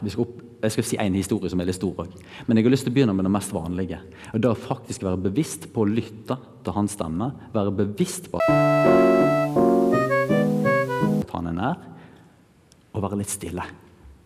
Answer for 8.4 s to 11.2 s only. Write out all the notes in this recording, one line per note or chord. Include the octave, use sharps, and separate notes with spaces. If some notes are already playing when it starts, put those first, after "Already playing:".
Already playing: E5
D3
F#3 A#3 C#4 F4
D3
F#3 A#3 C#4 F4
C3 D#5
C#5
D#3 G#3 B3 D5
C3 C#5
B4
D#3 G#3 B3